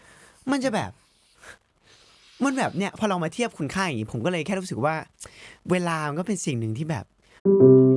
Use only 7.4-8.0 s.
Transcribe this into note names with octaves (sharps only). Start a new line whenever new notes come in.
G3
C3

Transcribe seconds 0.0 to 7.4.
มันจะแบบมันแบบเนี่ย พอเรามาเทียบคุณค่าอย่างนี้ผมก็เลยแค่รู้สึกว่าเวลามันก็เป็นสิ่งหนึ่งที่แบบ